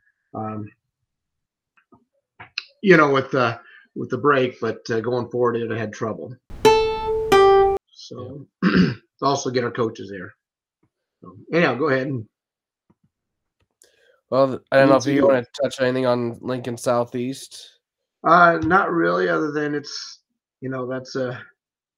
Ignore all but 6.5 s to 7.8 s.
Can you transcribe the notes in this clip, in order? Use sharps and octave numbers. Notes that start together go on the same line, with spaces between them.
A4
G4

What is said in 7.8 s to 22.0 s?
So also get our coaches there. So, anyhow, go ahead. Well, I don't know if you want to touch anything on Lincoln Southeast. Uh, not really, other than it's you know that's a